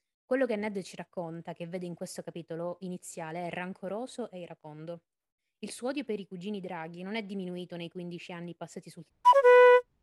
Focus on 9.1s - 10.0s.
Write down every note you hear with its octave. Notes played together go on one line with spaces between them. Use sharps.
B5
C#5
B4